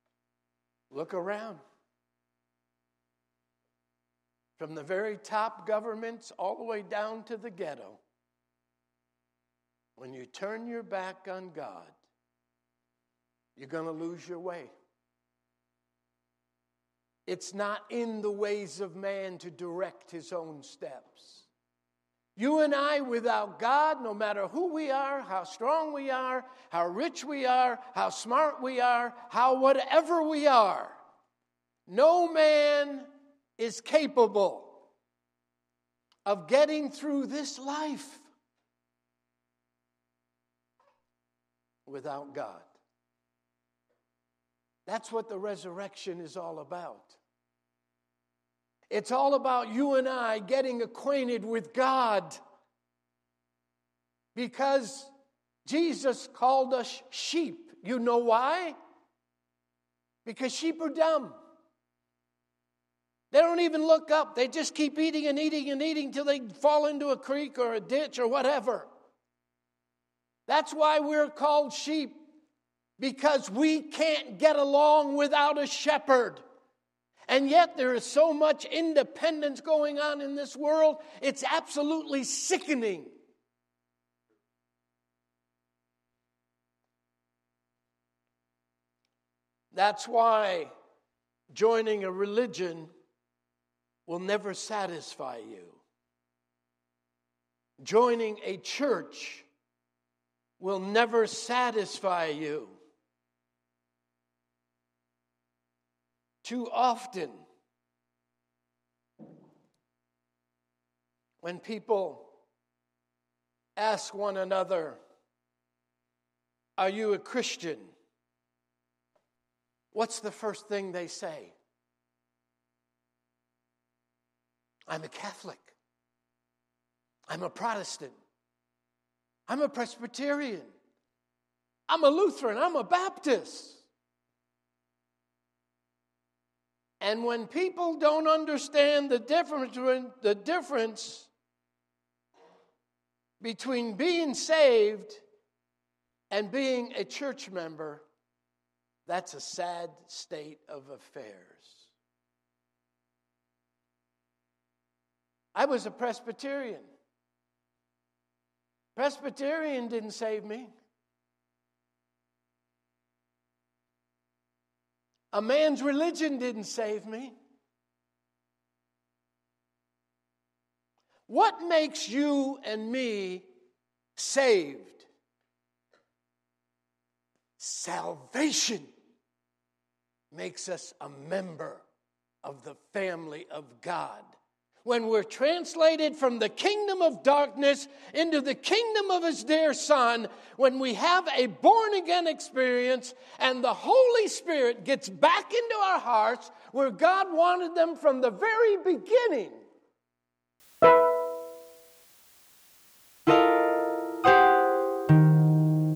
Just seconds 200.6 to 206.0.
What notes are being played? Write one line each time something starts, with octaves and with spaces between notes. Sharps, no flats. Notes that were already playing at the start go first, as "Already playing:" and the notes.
B4 E5
E4 F4 A4 A#4 D#5 F5
G4 G#4 C5 F#5 D#6
D#3